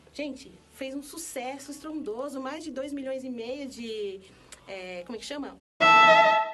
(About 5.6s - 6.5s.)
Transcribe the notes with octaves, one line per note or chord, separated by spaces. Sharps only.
E5 A5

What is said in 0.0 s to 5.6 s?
Gente, fez um sucesso estrondoso, mais de 2 milhões e meio de. é, como é que chama?